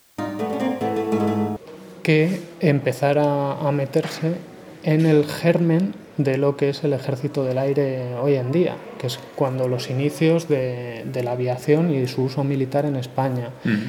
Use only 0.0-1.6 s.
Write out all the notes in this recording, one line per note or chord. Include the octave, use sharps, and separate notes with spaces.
G3 D#4 F4
A3 B3
G3 C#4
A#3 C4
E3 A3 B3
A3
G#2 A3
G#3
A3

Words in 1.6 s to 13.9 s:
que empezara a meterse en el germen de lo que es el ejército del aire hoy en día, que es cuando los inicios de, la aviación y su uso militar en España.